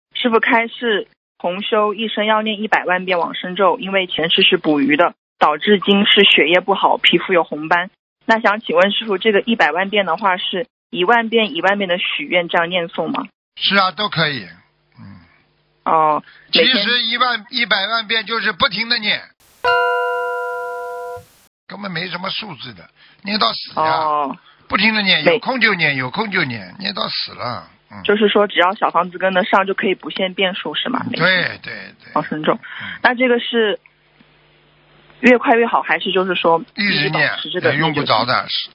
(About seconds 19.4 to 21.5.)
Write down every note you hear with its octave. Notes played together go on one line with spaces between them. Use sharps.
B4 F5 F6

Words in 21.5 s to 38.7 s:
根本没什么数字的，念到死呀，哦，不停的念，有空就念，有空就念，念到死了。嗯，就是说只要小房子跟得上，就可以不限变数是吗？对对对，好慎重。嗯那这个是越快越好，还是就是说一直念也用不着的，